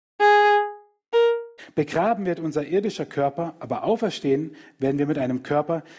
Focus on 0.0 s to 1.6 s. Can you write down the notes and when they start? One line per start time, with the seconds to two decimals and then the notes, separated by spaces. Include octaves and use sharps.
0.21 G#4
1.13 A#4